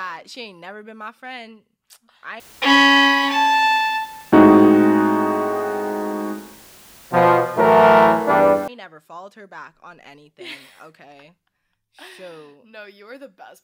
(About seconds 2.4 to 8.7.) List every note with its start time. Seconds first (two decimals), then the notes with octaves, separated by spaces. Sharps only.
2.62 C#4 B5
3.29 A5
4.32 A2 G#3 C4 D#4 F#4
7.12 B2 F3
7.57 A2 E3 F#3 A3 A#4
8.28 E2 G2 G3 D4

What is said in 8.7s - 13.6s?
ain't never followed her back on anything, okay? So, No, you are the best